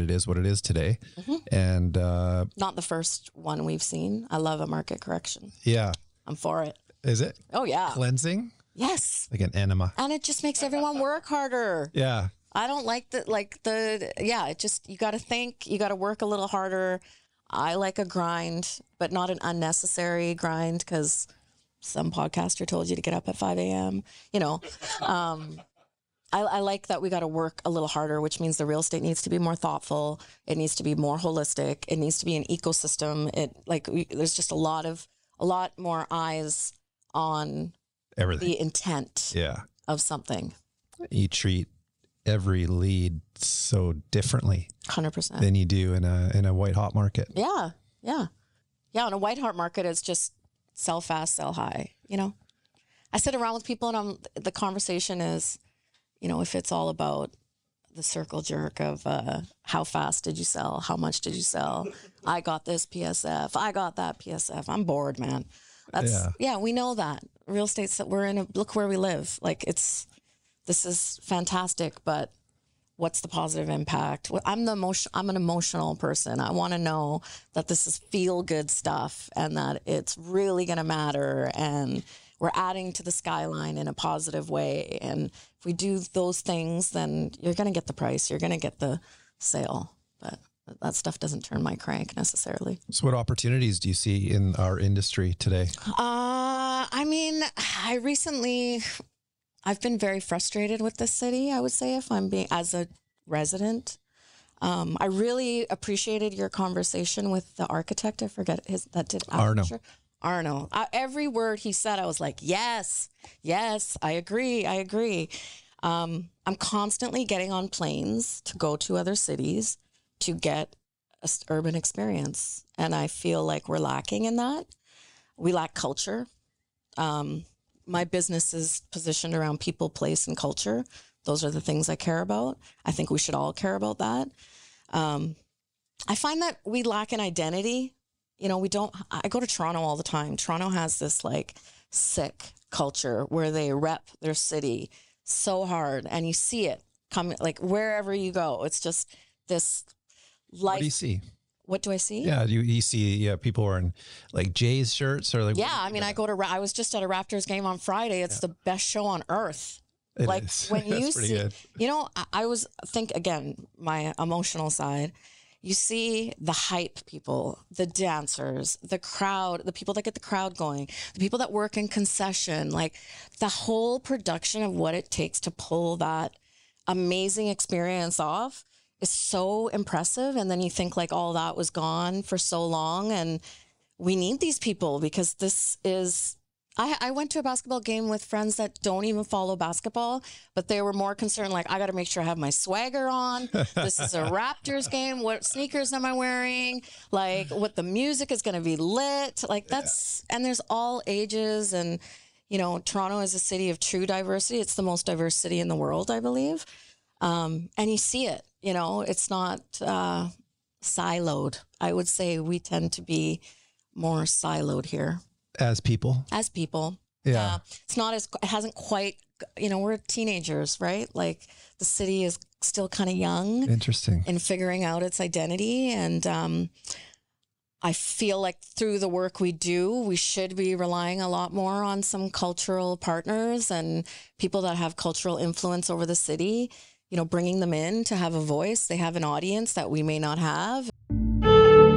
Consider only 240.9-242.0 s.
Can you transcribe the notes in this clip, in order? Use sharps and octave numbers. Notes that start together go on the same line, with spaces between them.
A1 A2 A3 D4
D2 D3 F#3 D4 A4 B4
D3 F#3 A3 D4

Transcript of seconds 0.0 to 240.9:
It is what it is today. Mm-hmm. And uh, not the first one we've seen i love a market correction yeah, i'm for it is it oh yeah cleansing yes like an enema? and it just makes everyone work harder Yeah. I don't like the like the yeah, it just you got to think, you got to work a little harder. I like a grind, but not an unnecessary grind because some podcaster told you to get up at 5 a.m. You know, um, I, I like that we got to work a little harder, which means the real estate needs to be more thoughtful. It needs to be more holistic. It needs to be an ecosystem. It like we, there's just a lot of a lot more eyes on Everything. the intent Yeah. of something. You treat every lead so differently Hundred percent. than you do in a in a white hot market. Yeah, yeah, yeah. On a white hot market, it's just sell fast, sell high. You know, I sit around with people, and I'm the conversation is, you know, if it's all about the circle jerk of uh, how fast did you sell, how much did you sell, I got this PSF, I got that PSF. I'm bored, man. That's Yeah. yeah, we know that real estate's that we're in a look where we live. Like it's this is fantastic, but what's the positive impact? I'm the emotion. I'm an emotional person. I want to know that this is feel good stuff and that it's really going to matter and we're adding to the skyline in a positive way. And if we do those things, then you're going to get the price. You're going to get the sale. But that stuff doesn't turn my crank necessarily. So, what opportunities do you see in our industry today? Uh, I mean, I recently, I've been very frustrated with the city. I would say, if I'm being as a resident, um, I really appreciated your conversation with the architect. I forget his that did Arno. Arno. I, every word he said, I was like, yes, yes, I agree, I agree. Um, I'm constantly getting on planes to go to other cities to get a urban experience, and I feel like we're lacking in that. We lack culture. Um, my business is positioned around people, place, and culture. Those are the things I care about. I think we should all care about that. Um, I find that we lack an identity. You know, we don't. I go to Toronto all the time. Toronto has this like sick culture where they rep their city so hard, and you see it coming like wherever you go. It's just this What do you see? What do I see? Yeah, you, you see yeah, people wearing like Jays shirts or like Yeah, I mean, I go to. Ra- I was just at a Raptors game on Friday. It's the best show on earth. It like is. when you see, good. you know, I, I was think again my emotional side. You see the hype people, the dancers, the crowd, the people that get the crowd going, the people that work in concession, like the whole production of what it takes to pull that amazing experience off is so impressive. And then you think like all that was gone for so long. And we need these people because this is. I, I went to a basketball game with friends that don't even follow basketball, but they were more concerned like, I got to make sure I have my swagger on. This is a Raptors game. What sneakers am I wearing? Like, what the music is going to be lit. Like, that's, and there's all ages. And, you know, Toronto is a city of true diversity. It's the most diverse city in the world, I believe. Um, and you see it, you know, it's not uh, siloed. I would say we tend to be more siloed here as people. as people. Yeah. It's not as, it hasn't quite, you know, we're teenagers, right? Like the city is still kind of young Interesting. in figuring out its identity. And um, I feel like through the work we do, we should be relying a lot more on some cultural partners and people that have cultural influence over the city, you know, bringing them in to have a voice. They have an audience that we may not have.